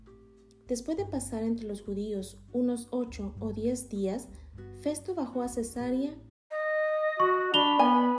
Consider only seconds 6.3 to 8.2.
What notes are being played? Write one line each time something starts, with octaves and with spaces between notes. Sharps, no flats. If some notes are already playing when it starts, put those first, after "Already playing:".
D#5
F#4 C#6
D4 B5 F7 G7
B3 G#5